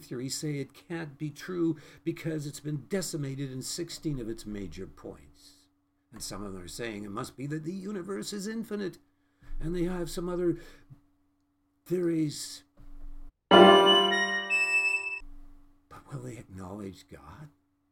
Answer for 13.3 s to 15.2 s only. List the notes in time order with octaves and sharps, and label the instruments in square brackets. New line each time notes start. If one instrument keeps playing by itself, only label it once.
[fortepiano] G3 F4 [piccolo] F#7
[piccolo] A#6
E7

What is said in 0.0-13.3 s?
Theory say it can't be true because it's been decimated in 16 of its major points. And some of them are saying it must be that the universe is infinite. And they have some other theories.